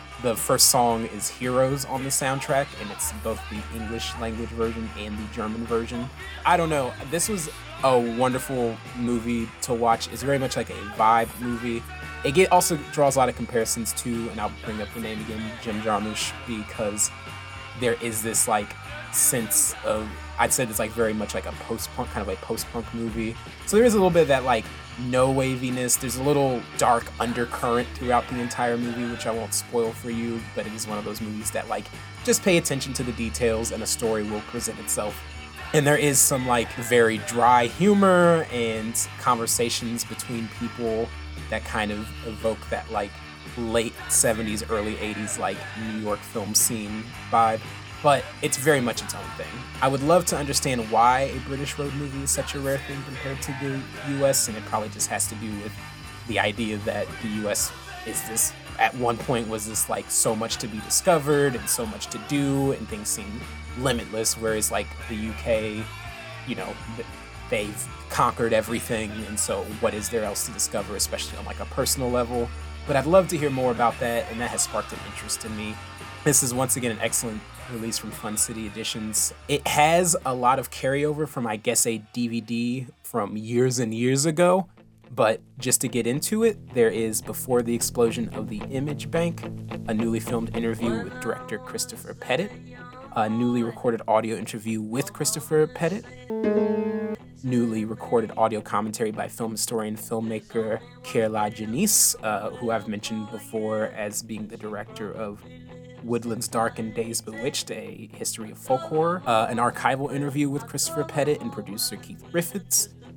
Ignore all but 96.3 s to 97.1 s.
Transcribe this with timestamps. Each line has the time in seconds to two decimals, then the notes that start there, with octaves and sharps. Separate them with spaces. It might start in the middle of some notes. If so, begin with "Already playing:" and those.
Already playing: A3
96.44 G#3
96.56 A3